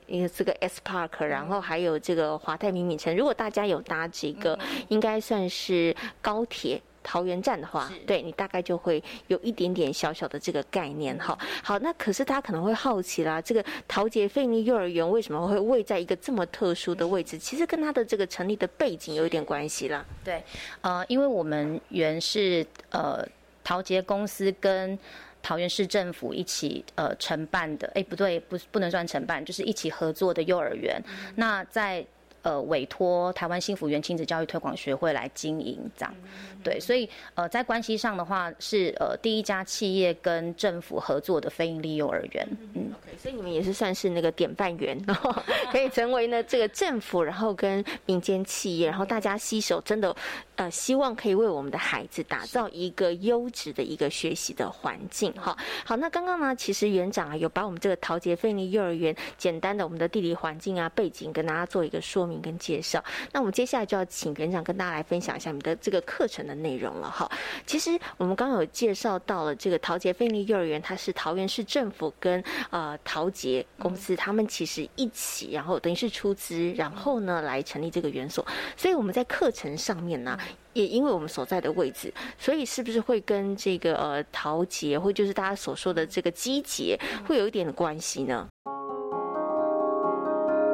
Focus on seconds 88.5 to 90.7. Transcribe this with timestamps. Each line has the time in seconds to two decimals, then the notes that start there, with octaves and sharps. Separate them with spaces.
88.66 C#3 C#4
88.89 C4
89.11 F3 G#3 C#4
89.34 D#4
89.49 G4
89.56 C#3 F4
89.80 C#4
90.02 F3 G#3 C#4
90.25 D#4
90.47 C#3 F4